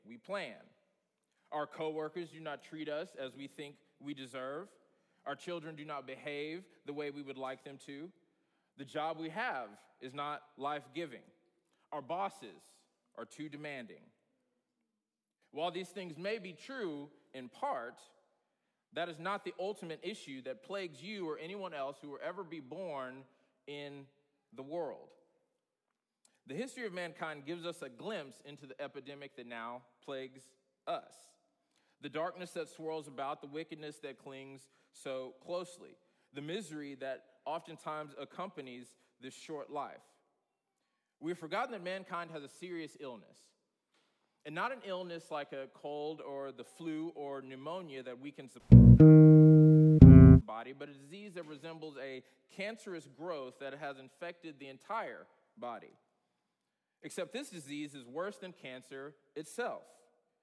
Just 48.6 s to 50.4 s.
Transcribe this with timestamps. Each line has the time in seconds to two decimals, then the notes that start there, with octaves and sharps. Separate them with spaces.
48.72 B1 A#2
49.00 D#3
50.01 A1 E2 C3